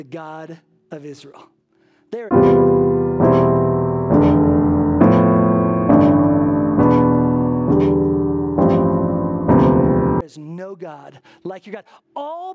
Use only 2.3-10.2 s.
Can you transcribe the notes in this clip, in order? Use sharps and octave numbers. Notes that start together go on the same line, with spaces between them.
E2 C3 G3 B3 F4
E2 B2 G3 C4 E4
F1 E2 D3
A2 F3 B3
A1 G2 D3 A3 D4
E2 B2 B3 D4
E2 D3 G3
A1 G2 F3 C4 G4
E1 D2 C3 F3 B3